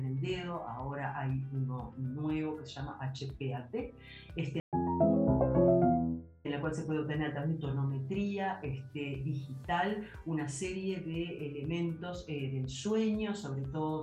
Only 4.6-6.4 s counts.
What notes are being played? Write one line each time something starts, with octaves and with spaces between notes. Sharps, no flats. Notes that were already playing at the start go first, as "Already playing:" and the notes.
F2 G#5
A#5
E3 G#3 C4 E5
C#5
C2
C5
C3 F3 C#5
E5
E2 F5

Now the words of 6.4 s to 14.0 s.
en la cual se puede obtener también tonometría digital, una serie de elementos eh, del sueño, sobre todo